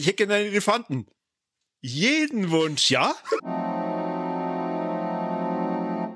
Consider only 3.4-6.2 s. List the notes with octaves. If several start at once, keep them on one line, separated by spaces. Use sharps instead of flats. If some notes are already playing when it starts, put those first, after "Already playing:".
F3 F#3 A3 C4 D#4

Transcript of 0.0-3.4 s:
Ich hätte gerne einen Elefanten. Jeden Wunsch, ja?